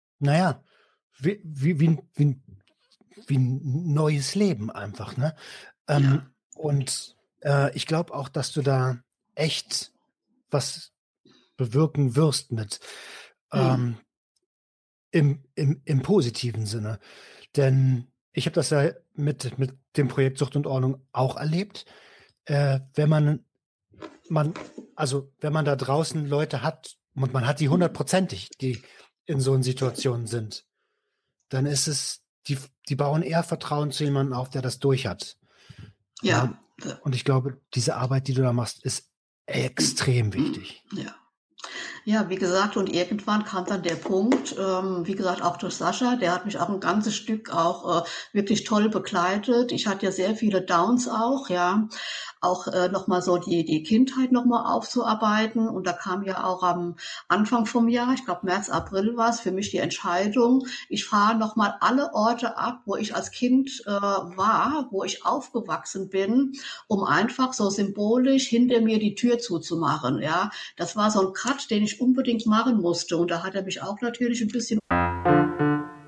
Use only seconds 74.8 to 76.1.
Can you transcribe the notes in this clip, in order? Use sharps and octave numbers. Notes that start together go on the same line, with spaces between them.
F2
D3 F3
D3